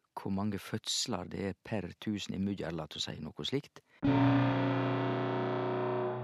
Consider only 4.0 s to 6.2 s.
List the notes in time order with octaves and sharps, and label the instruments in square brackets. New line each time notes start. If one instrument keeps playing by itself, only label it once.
[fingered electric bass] B2 C#4